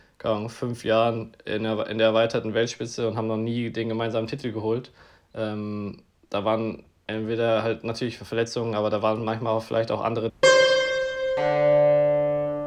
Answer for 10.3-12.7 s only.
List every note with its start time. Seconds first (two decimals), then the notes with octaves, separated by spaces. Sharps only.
10.43 C5
11.37 D3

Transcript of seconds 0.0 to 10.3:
Ahnung, fünf Jahren in der, in der erweiterten Weltspitze und haben noch nie den gemeinsamen Titel geholt. Ähm, da waren entweder halt natürlich Verletzungen, aber da waren manchmal auch vielleicht auch andere